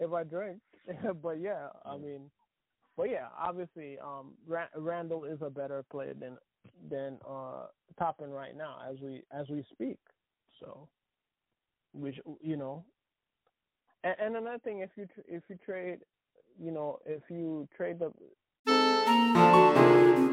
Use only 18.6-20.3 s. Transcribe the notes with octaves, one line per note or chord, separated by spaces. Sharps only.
G#2 C4 A4
A#3 A#5
D2 D3 F3 A5
F#4 C#6
C3 D#3 A#3 F4 G#4
C4